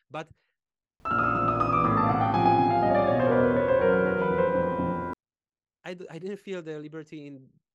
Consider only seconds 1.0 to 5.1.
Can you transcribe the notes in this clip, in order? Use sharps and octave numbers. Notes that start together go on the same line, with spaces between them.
E6
A#1 F6
D#6
E6
A#1 E6
D#6
E3 D#6
D6
A2 D#6
A5
F5
C3 F#5
G5
F3 G#5
G#5
C3
F5
C2 D#5
C#5
D5
B2 C#5
C5
A#4
E2 B4
B4
E2 C#5
C5
F#3 A#4
B4
E3 A#4
B4
F2
C5
F2
F2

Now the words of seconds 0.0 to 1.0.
But